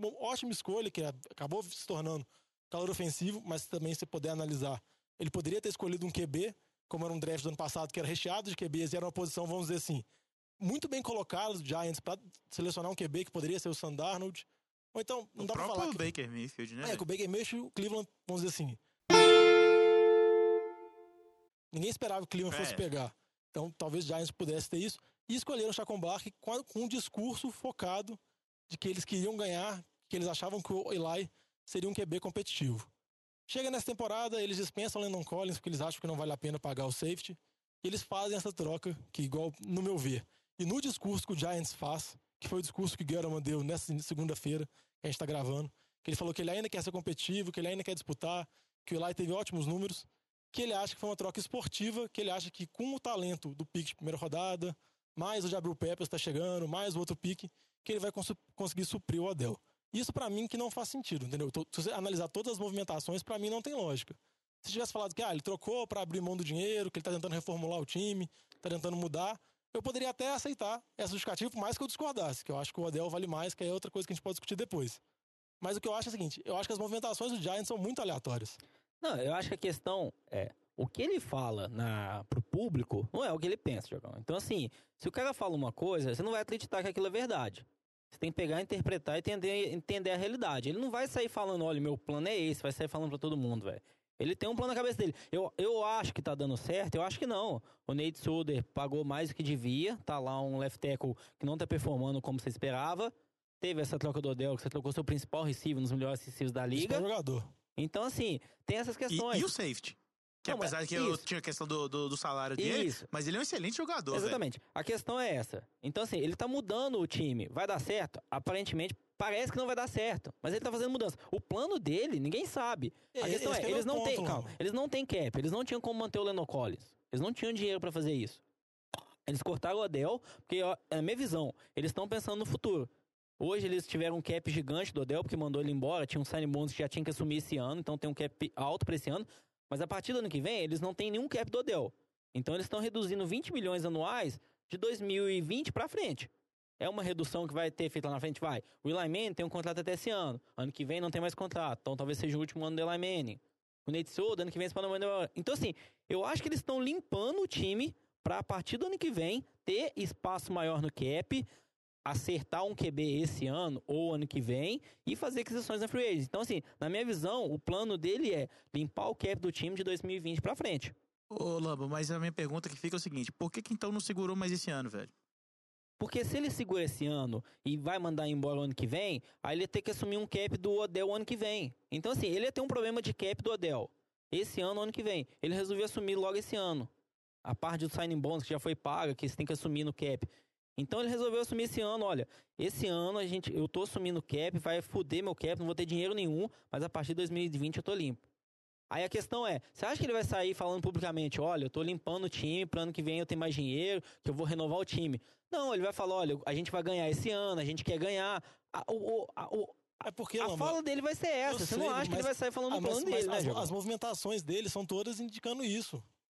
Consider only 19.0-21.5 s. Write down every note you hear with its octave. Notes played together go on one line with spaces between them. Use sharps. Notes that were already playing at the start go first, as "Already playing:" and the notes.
F4 A4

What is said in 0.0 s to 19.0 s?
ótima escolha, que acabou se tornando calor ofensivo, mas também se puder analisar, ele poderia ter escolhido um QB, como era um draft do ano passado, que era recheado de QBs e era uma posição, vamos dizer assim, muito bem colocada os Giants para selecionar um QB que poderia ser o Sam Darnold. Ou então, não o dá pra próprio falar que... Baker Mayfield, né? É, com o Baker Mayfield, o Cleveland, vamos dizer assim,